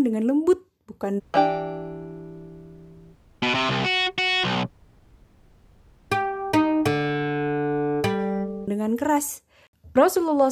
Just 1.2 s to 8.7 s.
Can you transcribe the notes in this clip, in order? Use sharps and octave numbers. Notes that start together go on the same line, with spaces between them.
E3 D4 G4
B2
C3
C2
F#4
F#4
B1
G4
D#4
D3
G3